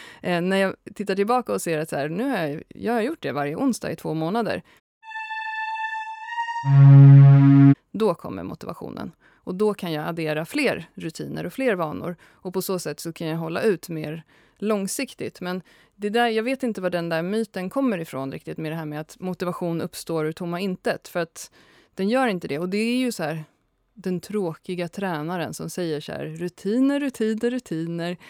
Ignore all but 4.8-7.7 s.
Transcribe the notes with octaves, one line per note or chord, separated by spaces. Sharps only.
A5
A#5
C#3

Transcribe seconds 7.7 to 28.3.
då kommer motivationen. Och då kan jag addera fler rutiner och fler vanor. Och på så sätt så kan jag hålla ut mer långsiktigt. Men det där, jag vet inte var den där myten kommer ifrån riktigt med det här med att motivation uppstår ur tomma intet. För att den gör inte det. Och det är ju så här, den tråkiga tränaren som säger så här, rutiner, rutiner, rutiner.